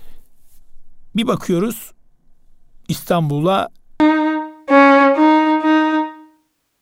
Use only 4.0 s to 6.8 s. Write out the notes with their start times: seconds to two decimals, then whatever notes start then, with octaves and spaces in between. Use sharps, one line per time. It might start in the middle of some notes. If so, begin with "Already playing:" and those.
Already playing: D#4
4.70 C#4
5.17 D#4
5.62 D#4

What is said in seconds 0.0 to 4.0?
Bir bakıyoruz İstanbul'a